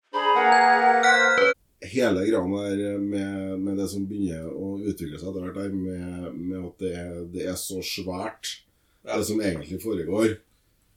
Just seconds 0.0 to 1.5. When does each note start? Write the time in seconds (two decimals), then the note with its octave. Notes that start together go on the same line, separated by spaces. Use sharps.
0.14 D4 G#4 C5 A#5 B5
0.35 A#3 A#4 B4 F#5
0.52 G#6
1.03 C5 F6 F#6 B6
1.38 C#4 B4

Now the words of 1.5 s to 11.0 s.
Hele greia der med, med det som begynner å utvikle seg etter hvert, med, med at det, det er så svært, det som egentlig foregår.